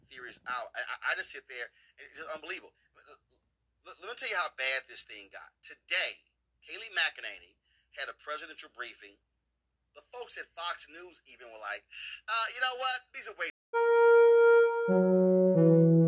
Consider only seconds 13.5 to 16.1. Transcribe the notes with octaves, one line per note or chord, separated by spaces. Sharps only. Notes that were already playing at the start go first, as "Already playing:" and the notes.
A#4
F#3
E3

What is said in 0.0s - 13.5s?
theories out. I, I, just sit there and it's just unbelievable. Let, let me tell you how bad this thing got. Today, Kayleigh McEnany had a presidential briefing the folks at Fox News even were like, uh, you know what? These are way